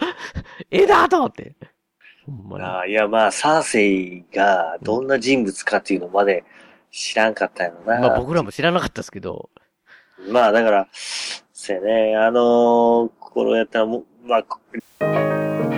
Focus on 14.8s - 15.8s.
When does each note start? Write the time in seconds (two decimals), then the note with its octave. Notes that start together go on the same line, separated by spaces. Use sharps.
15.01 G#1 G#2 D#3 G#3 D#5
15.16 C#5
15.30 D#4
15.59 C#3 A#3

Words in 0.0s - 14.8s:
えだと思って。まに。ああいや、まあ、サーセイがどんな人物かっていうのまで知らんかったんやろな。まあ僕らも知らなかったですけど。まあ、だから、そうやね、あのーこのやったらもう、まあ、